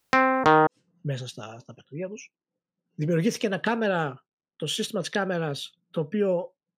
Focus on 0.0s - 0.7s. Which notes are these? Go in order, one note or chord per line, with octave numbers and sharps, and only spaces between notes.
C4
D#3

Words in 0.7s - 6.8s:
μέσα στα, στα παιχνίδια τους. Δημιουργήθηκε ένα κάμερα, το σύστημα της κάμερας, το οποίο